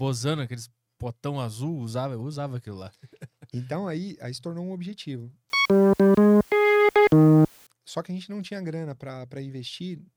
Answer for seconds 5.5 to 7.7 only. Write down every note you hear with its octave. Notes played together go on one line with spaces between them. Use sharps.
C#6
G3
G3
G#3
G#4
G#4
D#3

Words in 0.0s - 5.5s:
Bozano, aqueles potão azul, usava, eu usava aquilo lá. Então aí, aí se tornou um objetivo.